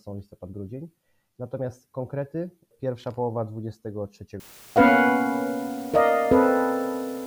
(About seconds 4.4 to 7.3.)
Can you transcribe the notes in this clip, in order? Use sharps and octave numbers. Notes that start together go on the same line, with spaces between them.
A#3 B3 C#4 B4 F5 F#5
A#4 D5 D#5 F5
C4 A4 B4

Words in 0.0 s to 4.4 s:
są listopad-grudzień. Natomiast konkrety pierwsza połowa 2023